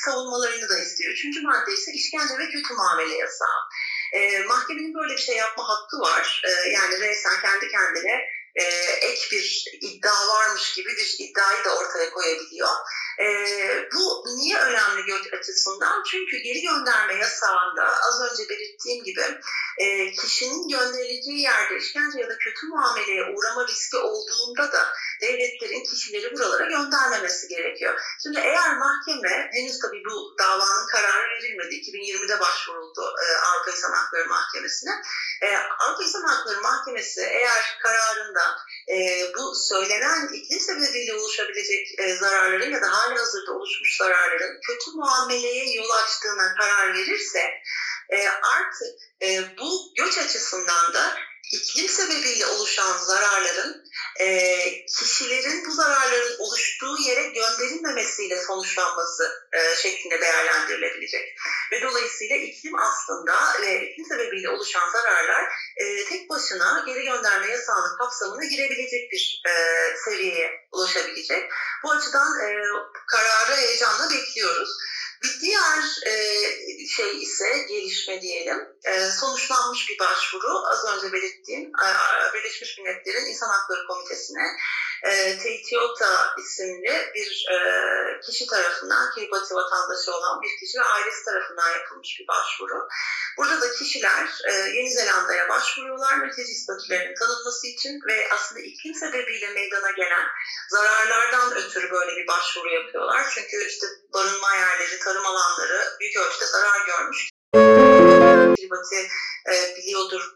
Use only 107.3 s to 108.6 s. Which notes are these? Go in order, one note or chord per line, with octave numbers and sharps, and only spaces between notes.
A3 C#5
C4
F3
F4
C5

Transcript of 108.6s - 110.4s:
Kiribati e, biliyordur